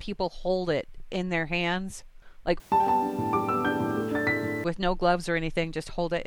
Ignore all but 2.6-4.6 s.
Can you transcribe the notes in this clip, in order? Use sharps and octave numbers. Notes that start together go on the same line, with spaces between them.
G3 A5
G5
B3 A5
D4
A2
G3 D6
B3 E6
D4 G6
A2
A3
D4 A6
A2 B6
A2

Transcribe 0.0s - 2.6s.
people hold it in their hands, like